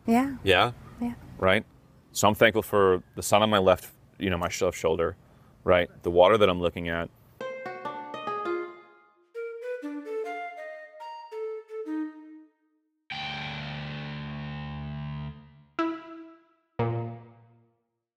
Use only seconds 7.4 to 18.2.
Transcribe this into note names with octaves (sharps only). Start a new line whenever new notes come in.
C5
F#4
D4
D#5
G#4
F4
A#4
B4
D4
A4
F5
D#5
A#5
A4
A4
D#4
D2 G5
E4
A#2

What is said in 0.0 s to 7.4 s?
Yeah, Yeah. yeah. Right? So I'm thankful for the sun on my left, you know, my left shoulder, right? The water that I'm looking at,